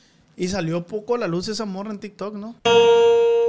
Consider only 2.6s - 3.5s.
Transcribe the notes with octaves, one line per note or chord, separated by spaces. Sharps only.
A#3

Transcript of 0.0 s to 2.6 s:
Y salió poco a la luz esa morra en TikTok, ¿no?